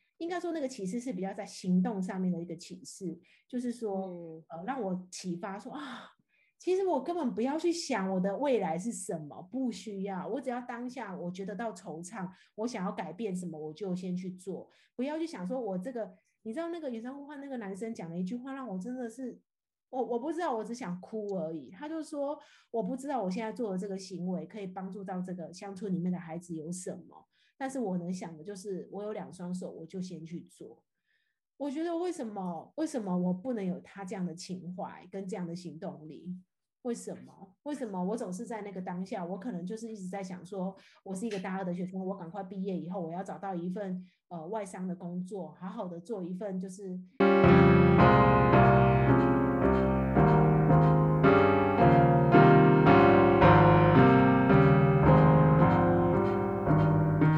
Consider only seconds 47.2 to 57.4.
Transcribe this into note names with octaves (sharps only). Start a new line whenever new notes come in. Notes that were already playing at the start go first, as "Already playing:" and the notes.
Already playing: G3 C#4 F4
F2 C#3 G3
C2 A#2 G#3 C4
C2 A#2 G3
C3 F3 G#3 C#4
C2 C3 G3
G#1 G#2 D#3 G3 A#3
D#2 D#3 G#3 C4 F4
G2 G3 C#4 G#4
D#2 C#3 F3 A#3
C3 D#3 G3 A#3 F4
A#1 G#2 G3 C#4 F4
G#1 G#2 F3
C3 G3 A#3
D#2 C#3 G3
F1 D#2 D#3 G#3 C4
A#1 G#2 F3 C4
A#1 G#2 G3
G#1 G2 D#3
D#3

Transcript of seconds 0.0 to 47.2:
应该说那个启示是比较在行动上面的一个启示，就是说呃让我启发说啊。其实我根本不要去想我的未来是什么，不需要。我只要当下我觉得到惆怅，我想要改变什么，我就先去做。不要去想说我这个，你知道那个原生呼唤那个男生讲了一句话，让我真的是，我我不知道，我只想哭而已。他就说，我不知道我现在做的这个行为可以帮助到这个乡村里面的孩子有什么，但是我能想的就是，我有两双手，我就先去做。我觉得为什么为什么我不能有他这样的情怀跟这样的行动力？为什么？为什么我总是在那个当下？我可能就是一直在想，说我是一个大二的学生，我赶快毕业以后，我要找到一份呃外商的工作，好好的做一份就是